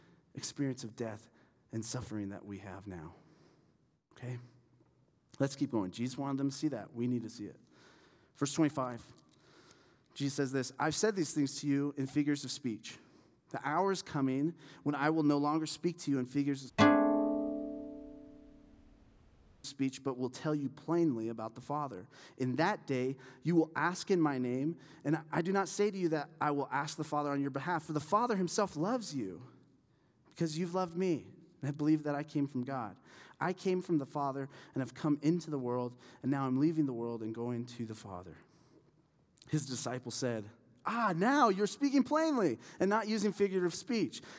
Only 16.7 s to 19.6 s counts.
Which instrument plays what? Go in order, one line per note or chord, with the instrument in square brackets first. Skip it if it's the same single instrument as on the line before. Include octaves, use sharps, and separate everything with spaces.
[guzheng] A3 C4 D4 G#4